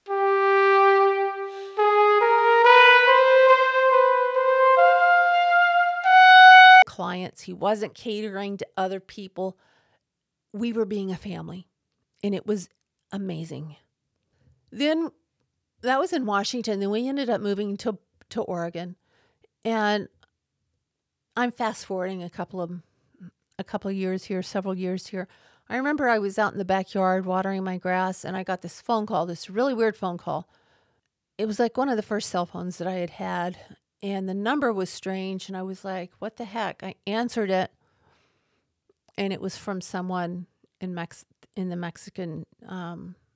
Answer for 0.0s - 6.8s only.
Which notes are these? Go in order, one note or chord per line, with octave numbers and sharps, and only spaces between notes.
G4
G#4
A#4
B4
C5
C5
B4
C5
F5
F#5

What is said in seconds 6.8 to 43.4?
clients, he wasn't catering to other people. We were being a family, and it was amazing. Then that was in Washington. Then we ended up moving to to Oregon, and I'm fast forwarding a couple of a couple of years here, several years here. I remember I was out in the backyard watering my grass, and I got this phone call, this really weird phone call. It was like one of the first cell phones that I had had, and the number was strange, and I was like, "What the heck?" I answered it, and it was from someone in Mex in the Mexican um,